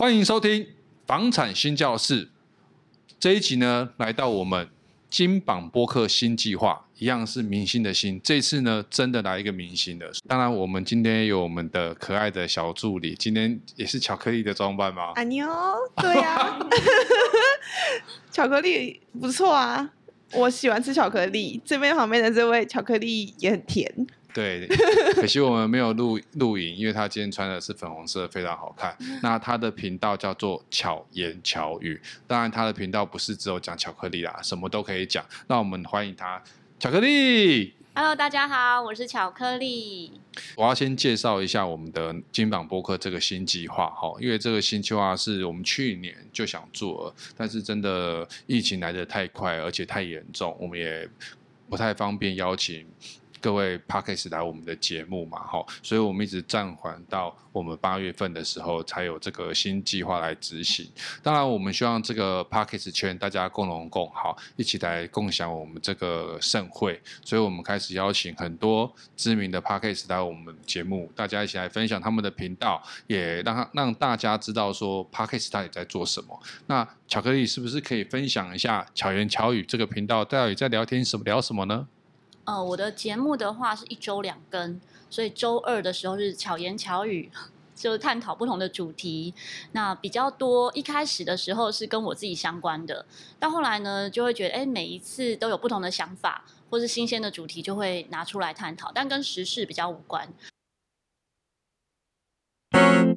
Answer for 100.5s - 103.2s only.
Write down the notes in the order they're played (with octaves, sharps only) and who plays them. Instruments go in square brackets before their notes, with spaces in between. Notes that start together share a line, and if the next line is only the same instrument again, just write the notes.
[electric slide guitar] F3 A3 C4 [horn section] F#3 C#4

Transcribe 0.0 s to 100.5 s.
欢迎收听房产新教室这一集呢，来到我们金榜播客新计划，一样是明星的星。这次呢，真的来一个明星的。当然，我们今天有我们的可爱的小助理，今天也是巧克力的装扮吗？啊妞，对呀、啊，巧克力不错啊，我喜欢吃巧克力。这边旁边的这位巧克力也很甜。对，可惜我们没有录录影，因为他今天穿的是粉红色，非常好看。那他的频道叫做巧言巧语，当然他的频道不是只有讲巧克力啦，什么都可以讲。那我们欢迎他，巧克力。Hello，大家好，我是巧克力。我要先介绍一下我们的金榜播客这个新计划哈，因为这个新计划是我们去年就想做了，但是真的疫情来得太快，而且太严重，我们也不太方便邀请。各位 Podcast 来我们的节目嘛，哈，所以我们一直暂缓到我们八月份的时候才有这个新计划来执行。当然，我们希望这个 Podcast 圈大家共荣共好，一起来共享我们这个盛会。所以我们开始邀请很多知名的 Podcast 来我们节目，大家一起来分享他们的频道，也让让大家知道说 Podcast 到底在做什么。那巧克力是不是可以分享一下巧言巧语这个频道到底在聊天什么聊什么呢？呃，我的节目的话是一周两更，所以周二的时候是巧言巧语，就探讨不同的主题。那比较多，一开始的时候是跟我自己相关的，到后来呢，就会觉得，哎，每一次都有不同的想法，或是新鲜的主题，就会拿出来探讨，但跟时事比较无关。